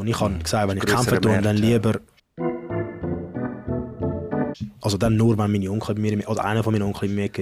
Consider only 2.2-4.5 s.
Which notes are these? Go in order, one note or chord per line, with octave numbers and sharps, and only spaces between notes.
E3 B3 F4
G#2 E3 A3 D4 F4
F2 D3 F3 B3
B2 G#3 B3 D4
E2 B2 A3
F2 D3 A3
D3 G#3 B3 D4